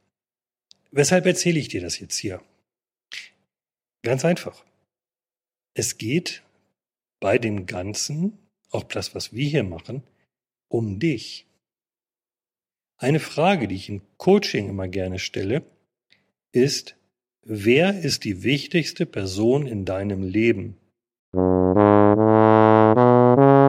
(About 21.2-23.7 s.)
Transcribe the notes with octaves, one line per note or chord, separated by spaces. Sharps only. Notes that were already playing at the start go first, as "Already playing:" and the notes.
F#2
G#2
A2
B2
C#3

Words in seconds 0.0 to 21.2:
Weshalb erzähle ich dir das jetzt hier? Ganz einfach. Es geht bei dem Ganzen, auch das, was wir hier machen, um dich. Eine Frage, die ich im Coaching immer gerne stelle, ist, wer ist die wichtigste Person in deinem Leben?